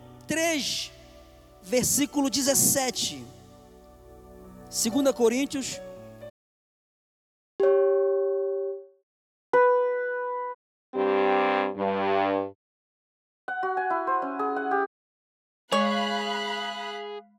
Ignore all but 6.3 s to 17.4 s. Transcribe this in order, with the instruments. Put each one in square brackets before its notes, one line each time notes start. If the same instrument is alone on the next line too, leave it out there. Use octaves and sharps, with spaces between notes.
[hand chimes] G4 C#5
[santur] B4
[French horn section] G2 C4 G4
G2
[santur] F#5
F#4
G#5
E4
C5
C#4
G#4
F#5
G4
[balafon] G#3 [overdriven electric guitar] G#4 [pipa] C#5 [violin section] F5 B5 F#6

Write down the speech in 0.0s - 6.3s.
3, versículo 17. 2 Coríntios